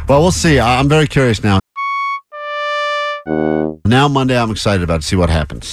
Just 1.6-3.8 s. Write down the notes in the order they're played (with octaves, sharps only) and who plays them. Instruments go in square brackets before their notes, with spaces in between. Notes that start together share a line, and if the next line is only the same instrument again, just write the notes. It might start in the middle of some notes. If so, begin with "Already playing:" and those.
[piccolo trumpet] C#6
D5
[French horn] D#2 [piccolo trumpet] F#5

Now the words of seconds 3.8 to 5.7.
Now Monday, I'm excited about to see what happens.